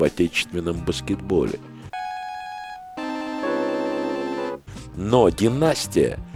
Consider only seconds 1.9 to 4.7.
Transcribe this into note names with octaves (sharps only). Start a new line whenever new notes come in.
F#5 G#5
C4 D#4 A5
C#2 B4 C#5
C#4 G#4 B4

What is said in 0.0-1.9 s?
отечественном баскетболе.